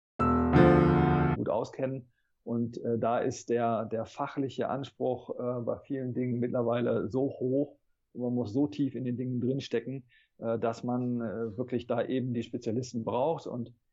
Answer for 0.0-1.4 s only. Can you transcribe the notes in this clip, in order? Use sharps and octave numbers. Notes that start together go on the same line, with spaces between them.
E1 E6
D2 D3 F3